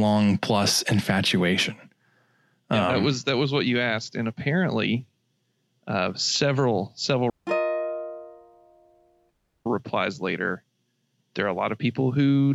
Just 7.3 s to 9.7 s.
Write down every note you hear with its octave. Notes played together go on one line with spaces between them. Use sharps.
F4 A#4 D#5